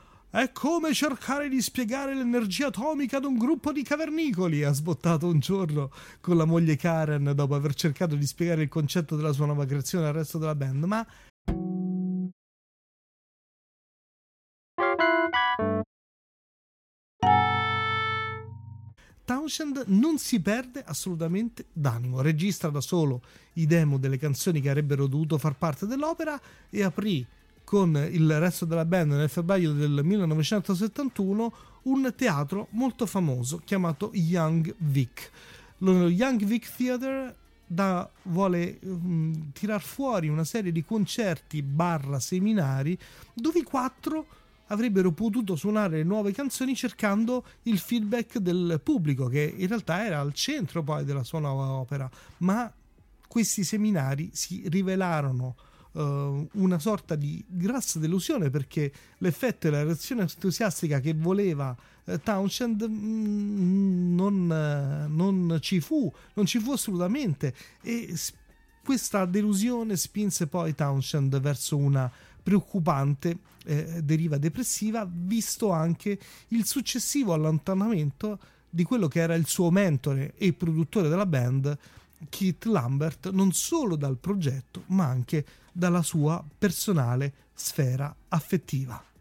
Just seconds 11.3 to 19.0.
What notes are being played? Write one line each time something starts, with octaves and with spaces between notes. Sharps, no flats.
E3 F#3
F4 G4 C#5 F5
E4 F4 E5 F#6 C7
F#5 B5 D6 G#6
G2 A3
G2 B2 A4 F#5 G#5 A#5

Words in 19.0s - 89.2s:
Townshend non si perde assolutamente d'animo, registra da solo i demo delle canzoni che avrebbero dovuto far parte dell'opera e aprì con il resto della band nel febbraio del 1971 un teatro molto famoso chiamato Young Vic. Lo Young Vic Theatre da, vuole um, tirar fuori una serie di concerti barra seminari dove i quattro avrebbero potuto suonare le nuove canzoni cercando il feedback del pubblico che in realtà era al centro poi della sua nuova opera ma questi seminari si rivelarono uh, una sorta di grassa delusione perché l'effetto e la reazione entusiastica che voleva uh, Townshend mm, non, uh, non, ci fu, non ci fu assolutamente. E questa delusione spinse poi Townshend verso una preoccupante eh, deriva depressiva, visto anche il successivo allontanamento di quello che era il suo mentore e produttore della band, Keith Lambert non solo dal progetto ma anche dalla sua personale sfera affettiva.